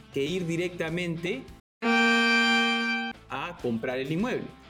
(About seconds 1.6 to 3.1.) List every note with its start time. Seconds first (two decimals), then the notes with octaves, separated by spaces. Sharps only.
1.83 A#3 G5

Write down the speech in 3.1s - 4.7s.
a comprar el inmueble.